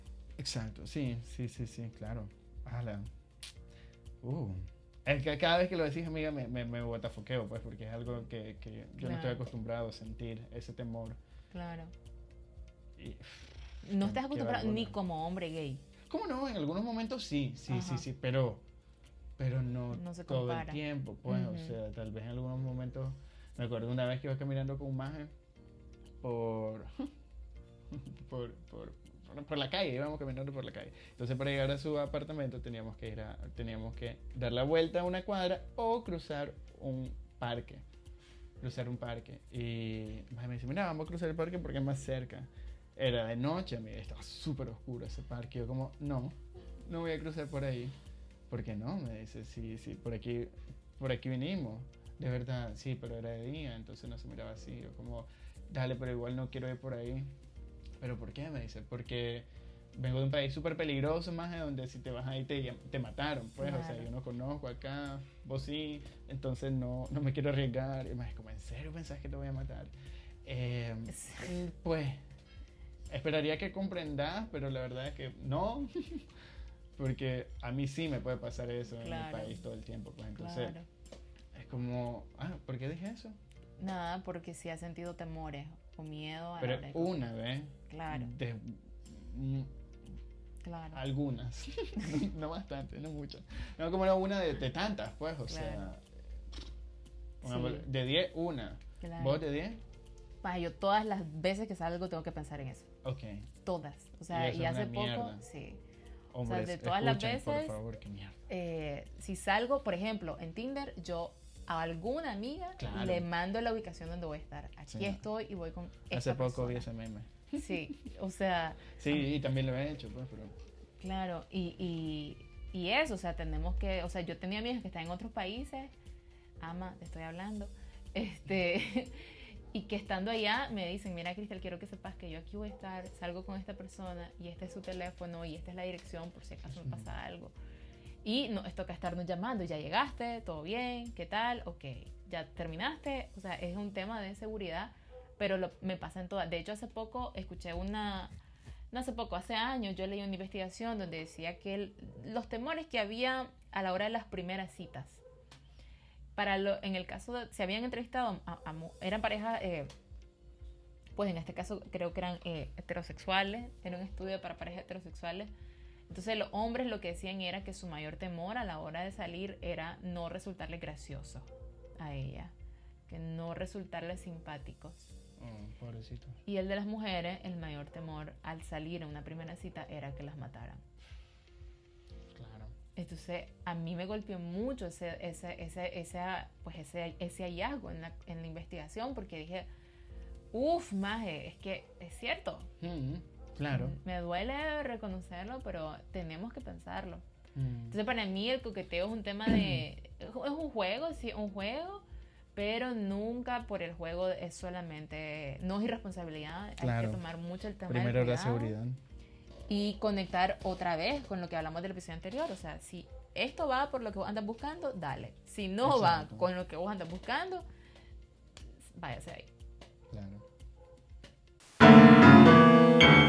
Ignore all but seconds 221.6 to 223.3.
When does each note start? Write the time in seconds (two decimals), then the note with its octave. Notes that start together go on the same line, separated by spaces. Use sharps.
221.80 F1 D3 A3 A#3 E5 F#5
222.21 G2 C#3 A3 F4
222.45 E3 A#3 B3
223.01 D#1 D2 C#7 G7